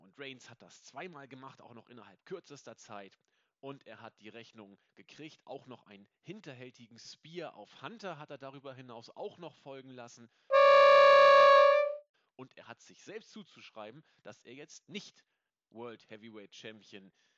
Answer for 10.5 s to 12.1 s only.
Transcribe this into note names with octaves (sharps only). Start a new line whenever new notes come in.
C#5 D5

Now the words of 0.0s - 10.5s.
Und Reigns hat das zweimal gemacht, auch noch innerhalb kürzester Zeit. Und er hat die Rechnung gekriegt. Auch noch einen hinterhältigen Spear auf Hunter hat er darüber hinaus auch noch folgen lassen.